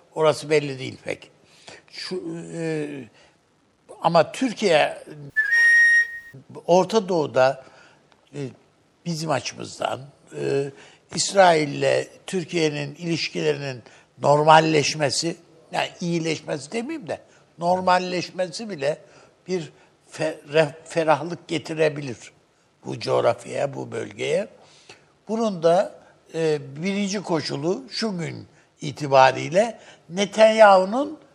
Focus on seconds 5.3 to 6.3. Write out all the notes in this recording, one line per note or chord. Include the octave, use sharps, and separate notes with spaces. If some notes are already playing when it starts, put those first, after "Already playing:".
A6
G#6
A#6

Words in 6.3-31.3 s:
Orta Doğu'da e, bizim açımızdan e, İsrail'le Türkiye'nin ilişkilerinin normalleşmesi, yani iyileşmesi demeyeyim de normalleşmesi bile bir ferahlık getirebilir. bu coğrafyaya, bu bölgeye. Bunun da e, birinci koşulu şu gün itibariyle Netanyahu'nun